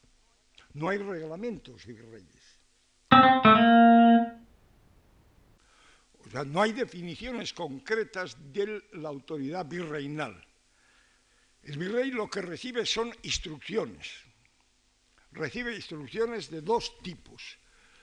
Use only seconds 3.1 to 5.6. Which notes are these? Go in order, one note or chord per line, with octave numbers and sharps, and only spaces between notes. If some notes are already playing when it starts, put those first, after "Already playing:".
C4
C4
A3
A#3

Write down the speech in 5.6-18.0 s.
o sea, no hay definiciones concretas de la autoridad virreinal. El virrey lo que recibe son instrucciones, recibe instrucciones de dos tipos.